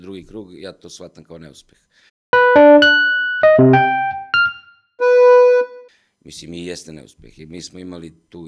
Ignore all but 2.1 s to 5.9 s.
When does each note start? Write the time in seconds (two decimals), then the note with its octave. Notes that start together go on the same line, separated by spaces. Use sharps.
2.33 B4
2.56 D4
2.82 F#6
3.43 D#5
3.59 C3
3.73 G5
4.34 F6
5.01 B4